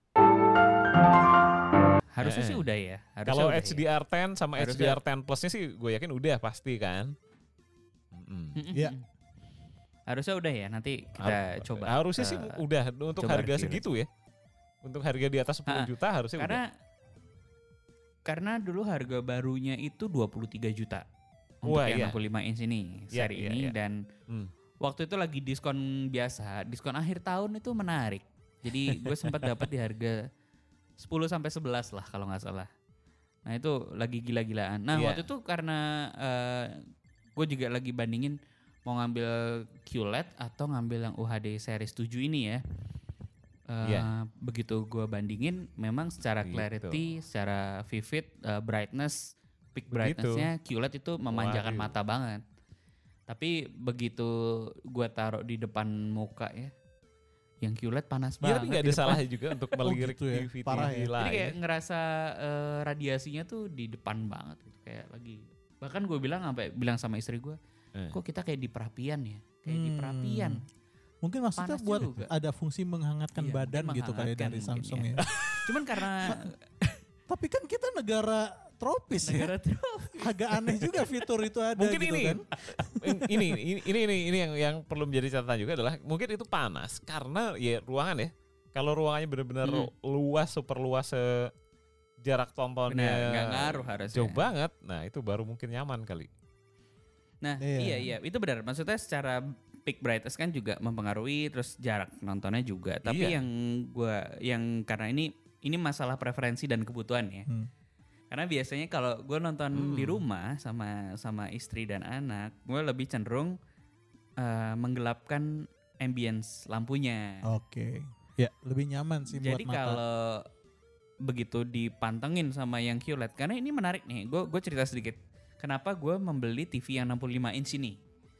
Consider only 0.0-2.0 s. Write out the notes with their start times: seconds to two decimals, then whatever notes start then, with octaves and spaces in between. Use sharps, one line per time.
0.16 A2 G3 A4 A5
0.55 F5 F6
0.85 G6
0.93 F2 F3 F5 F6
1.03 A5
1.13 C6
1.23 D6
1.33 F5 F6
1.73 G2 D3 F3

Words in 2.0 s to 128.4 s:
Harusnya Eh, sih udah ya. Harusnya Kalau udah ya. HDR10 sama Harusnya- HDR10 Plusnya sih gue yakin udah pasti kan. Mm-mm. Mm-mm. Iya. Harusnya udah ya. Nanti kita Har- coba. Harusnya sih eh, udah untuk harga review. segitu ya. Untuk harga di atas 10 Ha-ha. juta harusnya karena udah. karena dulu harga barunya itu 23 juta untuk Wah, yang iya. 65 inch ini Iya, seri iya, ini iya. dan Hmm. waktu itu lagi diskon biasa diskon akhir tahun itu menarik jadi gue sempat dapat di harga 10 sampai 11 lah kalau nggak salah nah itu lagi gila-gilaan nah Iya. waktu itu karena gue juga lagi bandingin mau ngambil QLED atau ngambil yang UHD series 7 ini ya Eh, Iya. begitu gue bandingin memang secara Gitu. clarity secara vivid eh, brightness peak brightnessnya QLED itu memanjakan Waduh. mata banget tapi begitu gue taruh di depan muka ya, yang QLED panas Ya banget. tapi nggak ada salahnya juga untuk melirik gitu ya? TV Parah TV ya? lain. Jadi kayak ngerasa eh, radiasinya tuh di depan banget gitu. Kayak lagi bahkan gue bilang sampai bilang sama istri gue, Eh. kok kita kayak di perapian ya, kayak di Hmm. perapian. Mungkin maksudnya Panas buat juga. ada fungsi menghangatkan Iya, badan gitu kayak dari Samsung ya. ya. Cuman karena Tapi kan kita negara tropis negara ya. terus Agak aneh juga fitur itu ada mungkin gitu ini, kan. ini ini ini ini ini yang yang perlu menjadi catatan juga adalah mungkin itu panas karena ya ruangan ya. Kalau ruangannya benar-benar Hmm. luas, super luas se jarak tontonnya nggak ngaruh harusnya. jauh banget. Nah itu baru mungkin nyaman kali. Nah, Iya. iya iya, itu benar. Maksudnya secara peak brightness kan juga mempengaruhi terus jarak nontonnya juga. Tapi Iya. yang gua yang karena ini ini masalah preferensi dan kebutuhan ya. Hmm. Karena biasanya kalau gue nonton di rumah sama sama istri dan anak, gue lebih cenderung eh, menggelapkan ambience lampunya. Oke. Ya, lebih nyaman sih Jadi buat mata. kalau begitu dipantengin sama yang QLED, karena ini menarik nih, gue gue cerita sedikit. Kenapa gue membeli TV yang 65 inch ini?